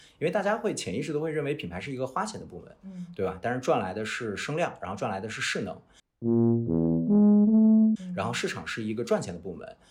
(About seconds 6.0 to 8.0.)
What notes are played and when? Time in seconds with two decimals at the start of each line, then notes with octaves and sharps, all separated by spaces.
6.23 A#2
6.67 E2
7.09 G#3
7.47 A3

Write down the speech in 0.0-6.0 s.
因为大家会潜意识都会认为品牌是一个花钱的部门，嗯，对吧？但是赚来的是声量，然后赚来的是势能，